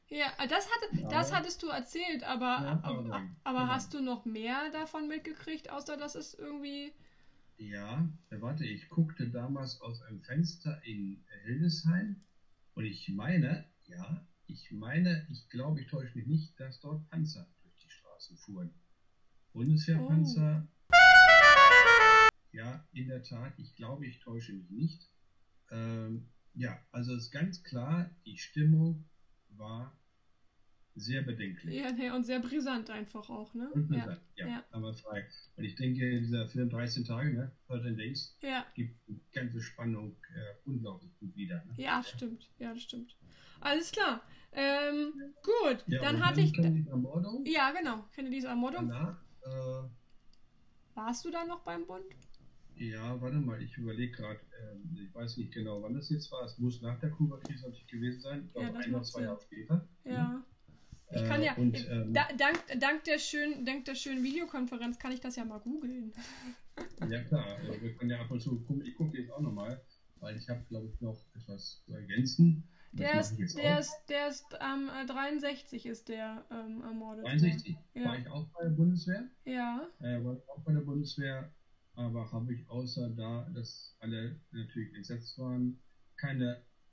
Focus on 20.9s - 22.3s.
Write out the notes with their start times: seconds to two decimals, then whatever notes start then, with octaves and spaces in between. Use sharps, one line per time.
20.93 F5
20.99 F#5
21.13 F#5
21.28 E5
21.42 D5
21.56 C#5
21.71 B4
21.86 A#4
22.00 A4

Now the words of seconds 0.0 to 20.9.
Ja, das, hatte, Ja. das hattest du erzählt, aber, Ja, aber, aber- aber genau. hast du noch mehr davon mitgekriegt, außer dass es irgendwie. Ja, äh, warte, ich guckte damals aus einem Fenster in Hildesheim und ich meine, ja, ich meine, ich glaube, ich täusche mich nicht, dass dort Panzer durch die Straßen fuhren. Bundeswehrpanzer,